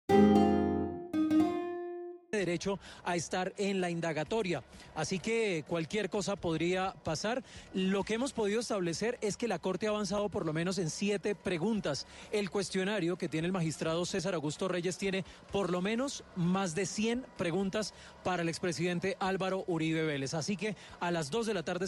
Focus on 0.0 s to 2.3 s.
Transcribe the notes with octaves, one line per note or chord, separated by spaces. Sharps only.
F2 D#3 G#3 C4 G4
F4
D#4
D#4
F4